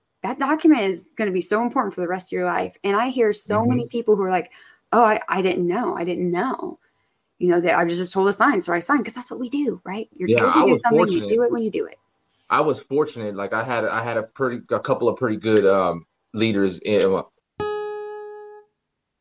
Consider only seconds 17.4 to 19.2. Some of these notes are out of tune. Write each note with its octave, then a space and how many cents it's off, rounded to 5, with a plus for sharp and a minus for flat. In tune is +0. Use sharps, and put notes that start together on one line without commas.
G#4 +15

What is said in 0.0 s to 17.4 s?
that document is going to be so important for the rest of your life. And I hear so mm-hmm. many people who are like, oh, I, I didn't know. I didn't know. You know, that I was just told to sign. So I signed because that's what we do, right? You're yeah, told to do something, fortunate. you do it when you do it. I was fortunate. Like I had, I had a pretty, a couple of pretty good um, leaders in